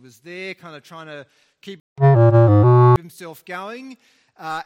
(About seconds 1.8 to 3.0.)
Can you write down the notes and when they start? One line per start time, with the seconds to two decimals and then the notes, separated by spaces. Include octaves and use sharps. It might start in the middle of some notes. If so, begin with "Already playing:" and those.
2.00 C#3
2.16 A#2
2.32 A#2
2.48 G#2
2.63 B2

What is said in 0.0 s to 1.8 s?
was there, kind of trying to keep